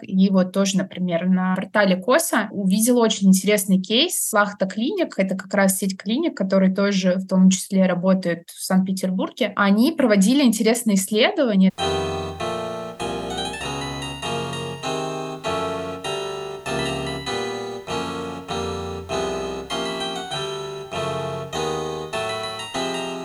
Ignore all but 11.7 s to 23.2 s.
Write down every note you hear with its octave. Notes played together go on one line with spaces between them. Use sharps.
F2 C3 D#3 G3 B3 G5
A#2 F3 A3
C2 A#2 F3 G#5
F#5
G5
G#5
A5
C#2 B2 G#3 A#5
B5
A#5
F#2 C#3 F3 A#3 A#5
A#5
C3 D#3 G#3 C4
F#2 D3 F3 A3 C#4
D2 D3 G3 A#5
C#2 C3 F3 A#3 A5
B5
A#5
B5
A#2 G3 B3 B5
F#2 D3 F3 A#3 C#4
F2 D3 G3 A#3
C2 C3 F3 G#3 B3
C3 F3 A#3 C#4 C6
B5
G5
F#5
D2 D3 G3 G5
F#2 C#3 F3 A3
D#2 D#3 G#3 B3 D#5
A2 F#3 A3 A5
B5
B5
A#5
C3 F3 G#3 C4 B5
A#5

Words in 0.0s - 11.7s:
и вот тоже, например, на портале КОСа увидела очень интересный кейс Лахта Клиник, это как раз сеть клиник, которые тоже в том числе работают в Санкт-Петербурге, они проводили интересные исследования,